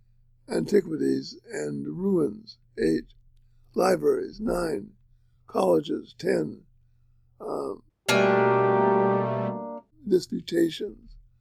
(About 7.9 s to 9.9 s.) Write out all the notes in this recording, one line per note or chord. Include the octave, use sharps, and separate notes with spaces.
B2 G3 A3 A#3 D4 G4 G#5